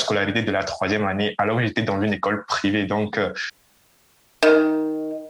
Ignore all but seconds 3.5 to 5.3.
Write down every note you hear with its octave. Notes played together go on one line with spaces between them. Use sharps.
D#3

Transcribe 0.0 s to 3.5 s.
scolarité de la troisième année alors que j'étais dans une école privée. Donc, euh,